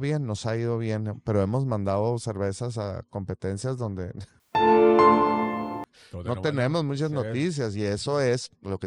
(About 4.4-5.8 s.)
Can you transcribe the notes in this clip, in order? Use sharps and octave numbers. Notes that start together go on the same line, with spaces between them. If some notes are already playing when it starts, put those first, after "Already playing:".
A3 D4 F4 A4 A5
C6